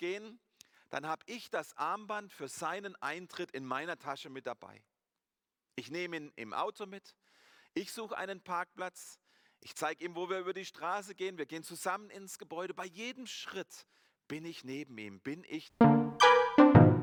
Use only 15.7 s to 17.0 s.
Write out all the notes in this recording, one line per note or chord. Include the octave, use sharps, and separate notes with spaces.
D3 A#3
A#4 B4 G#5 B5 D6 G6
C4 D4
G#2 B2 D#3 F3